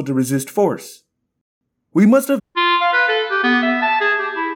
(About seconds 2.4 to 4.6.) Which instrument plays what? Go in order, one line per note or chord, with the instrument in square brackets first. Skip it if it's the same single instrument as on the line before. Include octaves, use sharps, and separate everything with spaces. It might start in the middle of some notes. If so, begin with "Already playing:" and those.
[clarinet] F4
F5
B4
A4
G4
B3
E5
A5
G#4
G4
E4